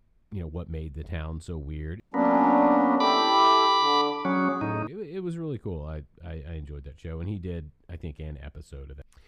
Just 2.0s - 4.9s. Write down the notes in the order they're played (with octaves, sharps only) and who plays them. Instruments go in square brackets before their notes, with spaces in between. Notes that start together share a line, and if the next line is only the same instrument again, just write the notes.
[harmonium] F#3 C#4 D4 [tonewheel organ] A#3 B3
[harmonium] E4 G4 A4 [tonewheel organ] B5 D6
[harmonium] D3
[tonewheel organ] F#3 C#4 [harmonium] G#4
[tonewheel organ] A2 D#4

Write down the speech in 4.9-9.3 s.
It, it was really cool. I, I I enjoyed that show, and he did I think an episode of it.